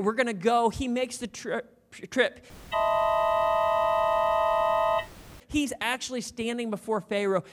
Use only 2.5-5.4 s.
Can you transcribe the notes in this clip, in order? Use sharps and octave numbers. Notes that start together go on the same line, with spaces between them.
D#5 E5 A5 B5 C6 D#6